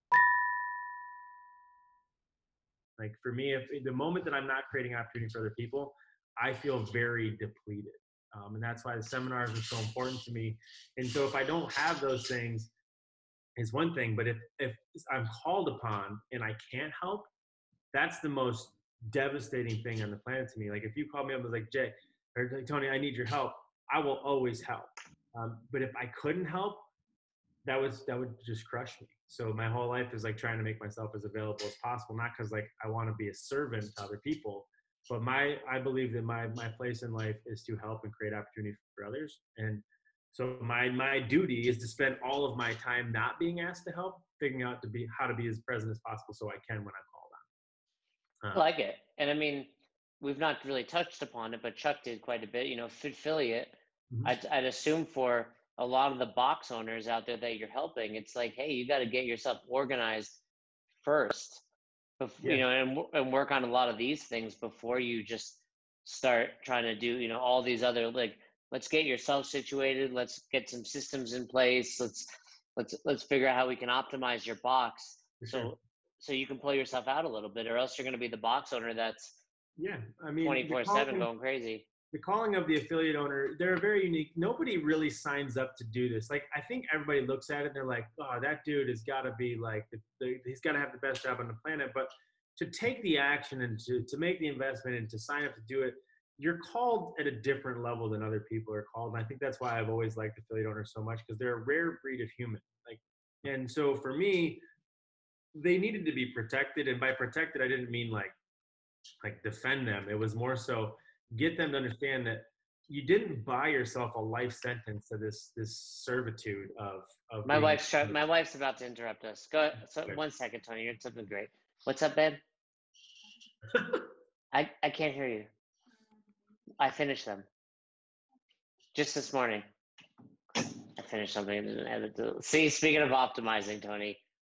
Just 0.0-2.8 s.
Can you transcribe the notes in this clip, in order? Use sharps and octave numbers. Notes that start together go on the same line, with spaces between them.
B5 A6 A#6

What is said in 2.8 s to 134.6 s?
Like for me, if the moment that I'm not creating opportunity for other people, I feel very depleted. Um, and that's why the seminars are so important to me. And so if I don't have those things, is one thing. But if if I'm called upon and I can't help, that's the most devastating thing on the planet to me. Like if you call me up and was like Jay or like, Tony, I need your help, I will always help. Um, but if I couldn't help, that was that would just crush me. So my whole life is like trying to make myself as available as possible, not because like I want to be a servant to other people, but my I believe that my my place in life is to help and create opportunity for others. And so my my duty is to spend all of my time not being asked to help, figuring out to be how to be as present as possible so I can when I'm called on. Uh, I like it, and I mean we've not really touched upon it, but Chuck did quite a bit. You know, affiliate. Mm-hmm. I'd, I'd assume for a lot of the box owners out there that you're helping, it's like, hey, you got to get yourself organized first. You know, and and work on a lot of these things before you just start trying to do, you know, all these other like, let's get yourself situated, let's get some systems in place, let's let's let's figure out how we can optimize your box. So so you can pull yourself out a little bit, or else you're going to be the box owner that's yeah, I mean, twenty four seven going crazy the calling of the affiliate owner, they're very unique. Nobody really signs up to do this. Like, I think everybody looks at it and they're like, oh, that dude has got to be like, the, the, he's got to have the best job on the planet. But to take the action and to, to make the investment and to sign up to do it, you're called at a different level than other people are called. And I think that's why I've always liked affiliate owners so much because they're a rare breed of human. Like, and so for me, they needed to be protected. And by protected, I didn't mean like, like defend them. It was more so, get them to understand that you didn't buy yourself a life sentence to this this servitude of of my wife's my wife's about to interrupt us. Go so one second tony you're something great. What's up babe? I i can't hear you. I finished them. Just this morning. I finished something and edit. see speaking of optimizing tony.